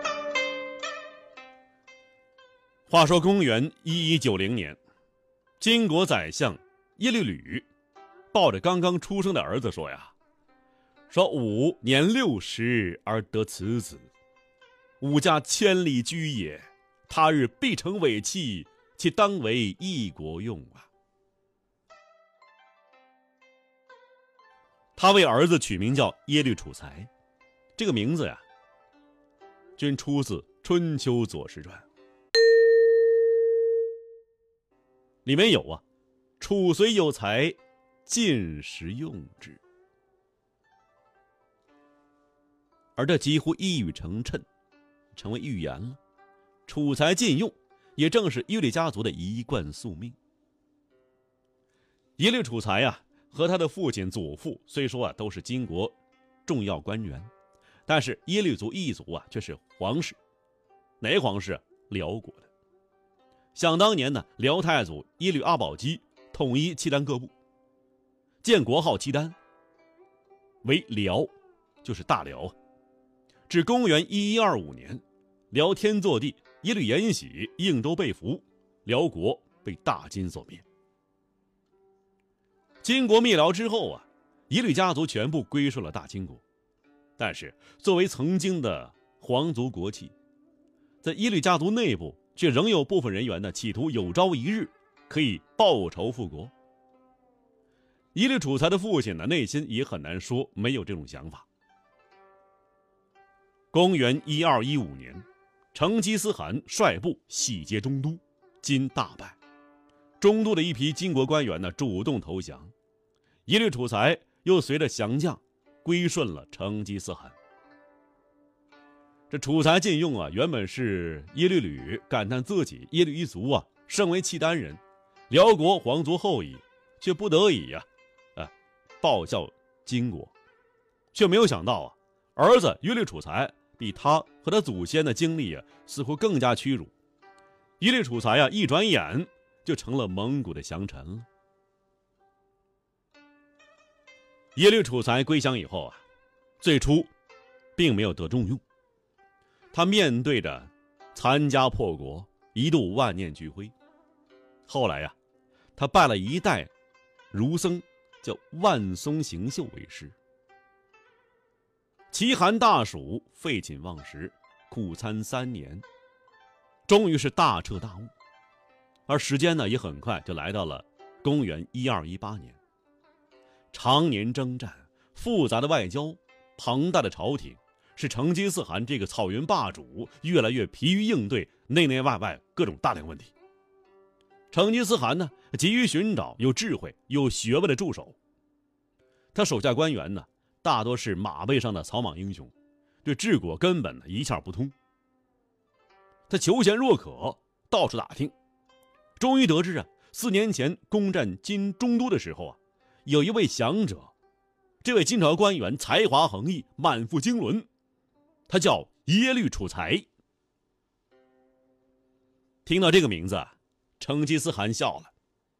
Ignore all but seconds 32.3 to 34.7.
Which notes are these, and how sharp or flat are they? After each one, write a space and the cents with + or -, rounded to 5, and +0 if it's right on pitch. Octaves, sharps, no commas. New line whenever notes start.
A#4 -35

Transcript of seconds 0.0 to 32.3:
话说公元一一九零年，金国宰相耶律吕。抱着刚刚出生的儿子说：“呀，说吾年六十而得此子，吾家千里居也，他日必成伟器，其当为一国用啊。”他为儿子取名叫耶律楚材，这个名字呀，均出自《春秋左氏传》，